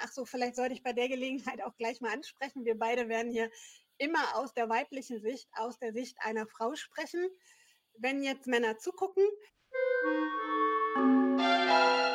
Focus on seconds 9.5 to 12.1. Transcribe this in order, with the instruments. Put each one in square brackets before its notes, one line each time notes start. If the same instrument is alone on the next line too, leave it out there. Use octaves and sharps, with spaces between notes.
[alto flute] B4 [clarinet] C5
[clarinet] D#4 [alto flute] C#6
[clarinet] A4
[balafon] C4 F#4 [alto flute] C#5
[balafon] F#4 [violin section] F5 G5 [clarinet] A5
[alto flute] B4 [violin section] E5 F6 [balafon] G#5 B5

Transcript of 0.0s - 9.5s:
Ach so, vielleicht sollte ich bei der Gelegenheit auch gleich mal ansprechen. Wir beide werden hier immer aus der weiblichen Sicht, aus der Sicht einer Frau sprechen. Wenn jetzt Männer zugucken,